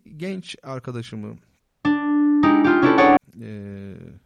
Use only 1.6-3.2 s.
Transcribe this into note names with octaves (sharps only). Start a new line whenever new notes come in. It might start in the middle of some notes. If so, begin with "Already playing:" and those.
D4
G#3 D#4 E4 G4
F4 G4
C#4 D4 E4 G4 A4 B4
G#4 C#5 D5 F#5